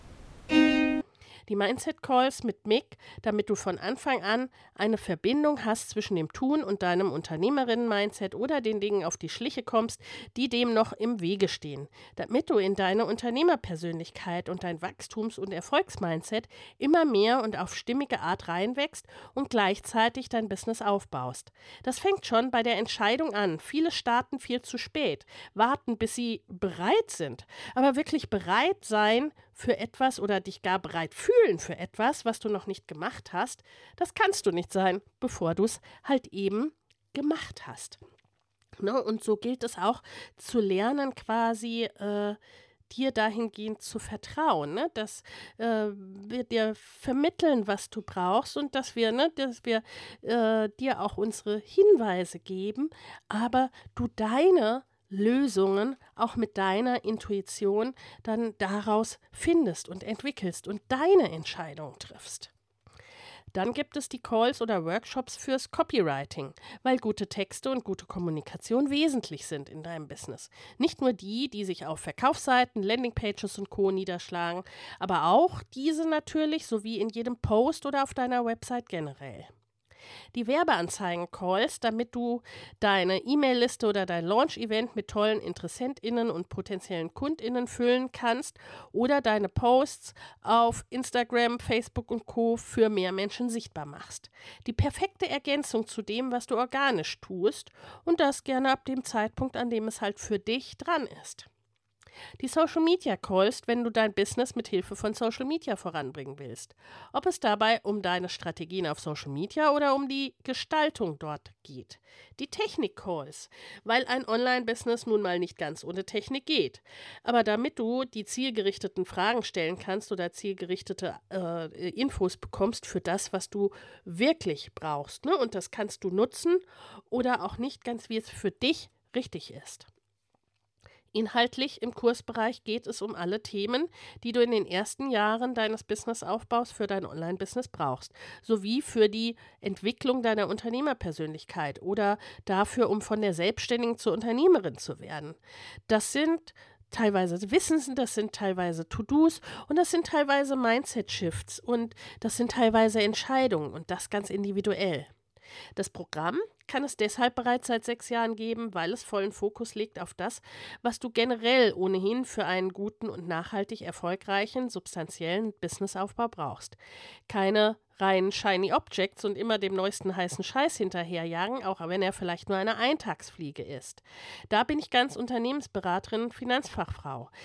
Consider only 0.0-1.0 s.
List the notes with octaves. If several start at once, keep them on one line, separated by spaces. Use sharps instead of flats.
C4 D#4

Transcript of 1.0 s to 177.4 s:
die Mindset Calls mit Mick, damit du von Anfang an eine Verbindung hast zwischen dem Tun und deinem Unternehmerinnen-Mindset oder den Dingen auf die Schliche kommst, die dem noch im Wege stehen, damit du in deine Unternehmerpersönlichkeit und dein Wachstums- und Erfolgsmindset immer mehr und auf stimmige Art reinwächst und gleichzeitig dein Business aufbaust. Das fängt schon bei der Entscheidung an. Viele starten viel zu spät, warten, bis sie bereit sind, aber wirklich bereit sein für etwas oder dich gar bereit fühlen für etwas, was du noch nicht gemacht hast, das kannst du nicht sein, bevor du es halt eben gemacht hast. Ne? Und so gilt es auch zu lernen, quasi äh, dir dahingehend zu vertrauen, ne? dass äh, wir dir vermitteln, was du brauchst und dass wir, ne, dass wir äh, dir auch unsere Hinweise geben, aber du deine Lösungen auch mit deiner Intuition dann daraus findest und entwickelst und deine Entscheidung triffst. Dann gibt es die Calls oder Workshops fürs Copywriting, weil gute Texte und gute Kommunikation wesentlich sind in deinem Business. Nicht nur die, die sich auf Verkaufsseiten, Landingpages und Co. niederschlagen, aber auch diese natürlich sowie in jedem Post oder auf deiner Website generell die Werbeanzeigen-Calls, damit du deine E-Mail-Liste oder dein Launch-Event mit tollen InteressentInnen und potenziellen KundInnen füllen kannst oder deine Posts auf Instagram, Facebook und Co. für mehr Menschen sichtbar machst. Die perfekte Ergänzung zu dem, was du organisch tust und das gerne ab dem Zeitpunkt, an dem es halt für dich dran ist. Die Social Media Calls, wenn du dein Business mit Hilfe von Social Media voranbringen willst. Ob es dabei um deine Strategien auf Social Media oder um die Gestaltung dort geht. Die Technik Calls, weil ein Online-Business nun mal nicht ganz ohne Technik geht. Aber damit du die zielgerichteten Fragen stellen kannst oder zielgerichtete äh, Infos bekommst für das, was du wirklich brauchst. Ne? Und das kannst du nutzen oder auch nicht ganz, wie es für dich richtig ist. Inhaltlich im Kursbereich geht es um alle Themen, die du in den ersten Jahren deines Businessaufbaus für dein Online-Business brauchst, sowie für die Entwicklung deiner Unternehmerpersönlichkeit oder dafür, um von der Selbstständigen zur Unternehmerin zu werden. Das sind teilweise Wissen, das sind teilweise To-Dos und das sind teilweise Mindset-Shifts und das sind teilweise Entscheidungen und das ganz individuell. Das Programm kann es deshalb bereits seit sechs Jahren geben, weil es vollen Fokus legt auf das, was du generell ohnehin für einen guten und nachhaltig erfolgreichen, substanziellen Businessaufbau brauchst. Keine rein shiny Objects und immer dem neuesten heißen Scheiß hinterherjagen, auch wenn er vielleicht nur eine Eintagsfliege ist. Da bin ich ganz Unternehmensberaterin und Finanzfachfrau.